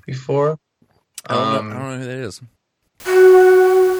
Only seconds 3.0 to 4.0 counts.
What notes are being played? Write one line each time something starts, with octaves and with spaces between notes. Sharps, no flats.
F#4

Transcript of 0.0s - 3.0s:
before. I don't, Um, know, I don't know who that is.